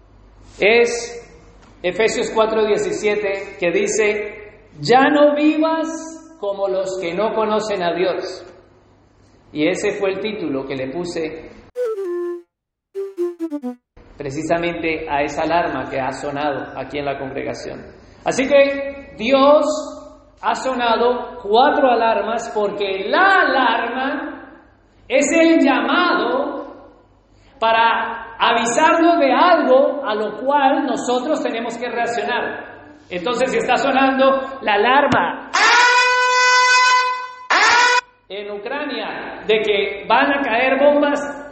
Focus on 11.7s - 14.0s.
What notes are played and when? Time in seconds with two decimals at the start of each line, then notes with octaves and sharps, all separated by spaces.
11.76 B4
11.86 A4
11.96 G4
12.05 F4
12.95 G4
13.18 F4
13.40 E4
13.51 D4
13.62 B3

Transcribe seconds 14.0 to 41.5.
precisamente a esa alarma que ha sonado aquí en la congregación. Así que Dios ha sonado cuatro alarmas porque la alarma es el llamado para avisarnos de algo a lo cual nosotros tenemos que reaccionar. Entonces, si está sonando la alarma en Ucrania de que van a caer bombas